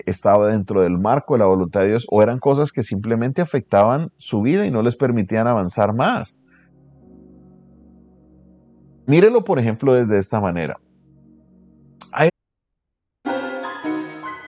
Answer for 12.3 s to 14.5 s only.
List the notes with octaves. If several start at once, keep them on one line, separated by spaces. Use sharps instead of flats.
C4 C#4 F4 G4 B4 C5
B5 C6 D#6 G#6 A6
D#3 D#4 F#4 E6 C#7
C6 F#6 B6